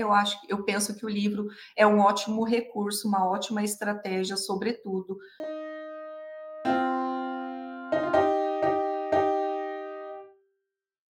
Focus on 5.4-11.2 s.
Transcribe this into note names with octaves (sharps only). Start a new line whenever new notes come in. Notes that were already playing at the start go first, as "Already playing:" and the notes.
Already playing: D#4
C4 F4
D#4
F4
D#4 G4
D#4 G4
D#4 G4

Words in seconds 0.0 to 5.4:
Eu acho, eu penso que o livro é um ótimo recurso, uma ótima estratégia, sobretudo,